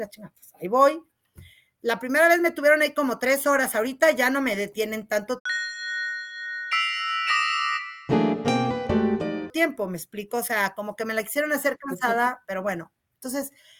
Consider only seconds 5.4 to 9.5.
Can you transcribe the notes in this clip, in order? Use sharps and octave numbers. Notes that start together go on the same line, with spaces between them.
F#6 A#6
E6 B6 C7 D7 F7
D6 D#6 A#6 B6 D7 E7
E3 F#3 A3 A#3 D4 G#4
B2 A#3 C4 G#4 A4 G5
B4
G#3 A3 F#4 G4 D5
F3 D#4 D5